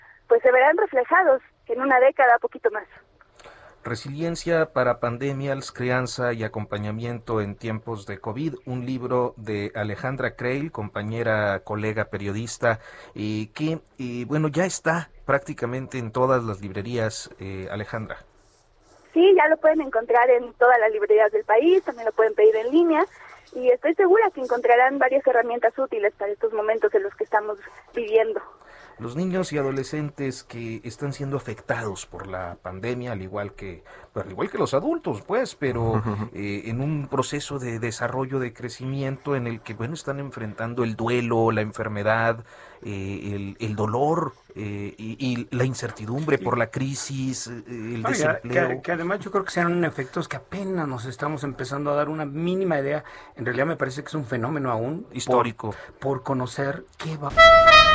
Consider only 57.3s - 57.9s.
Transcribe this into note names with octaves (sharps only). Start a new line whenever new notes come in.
E5
E5
D#5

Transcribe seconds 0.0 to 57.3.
pues se verán reflejados en una década, poquito más. Resiliencia para pandemias, crianza y acompañamiento en tiempos de COVID, un libro de Alejandra Creil, compañera, colega, periodista, y que, y bueno, ya está prácticamente en todas las librerías, eh, Alejandra. Sí, ya lo pueden encontrar en todas las librerías del país, también lo pueden pedir en línea y estoy segura que encontrarán varias herramientas útiles para estos momentos en los que estamos viviendo. Los niños y adolescentes que están siendo afectados por la pandemia, al igual que, pues, al igual que los adultos, pues, pero eh, en un proceso de desarrollo, de crecimiento en el que, bueno, están enfrentando el duelo, la enfermedad, eh, el, el, dolor eh, y, y, la incertidumbre por la crisis, eh, el Oiga, desempleo. Que, que, además yo creo que serán efectos que apenas nos estamos empezando a dar una mínima idea. En realidad me parece que es un fenómeno aún histórico por, por conocer qué va